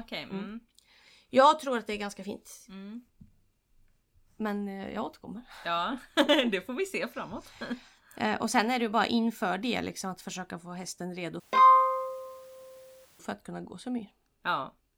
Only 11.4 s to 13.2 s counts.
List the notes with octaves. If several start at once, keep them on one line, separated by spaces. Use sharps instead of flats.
C5 C6 D#6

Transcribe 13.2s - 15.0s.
för att kunna gå så mycket. Ja,